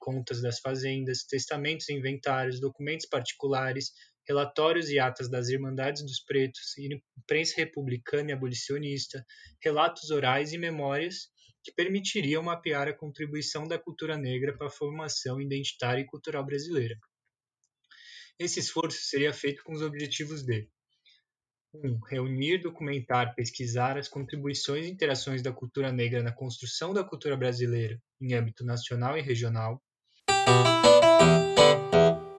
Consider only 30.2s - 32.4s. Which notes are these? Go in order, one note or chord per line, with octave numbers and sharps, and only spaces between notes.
G4
B2 G4
E4
B3 D4
E4
E2 G4
D3 B3 D4
E2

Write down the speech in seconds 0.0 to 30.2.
contas das fazendas, testamentos e inventários, documentos particulares, relatórios e atas das Irmandades dos Pretos, imprensa republicana e abolicionista, relatos orais e memórias que permitiriam mapear a contribuição da cultura negra para a formação identitária e cultural brasileira. Esse esforço seria feito com os objetivos de 1. Um, reunir, documentar, pesquisar as contribuições e interações da cultura negra na construção da cultura brasileira em âmbito nacional e regional.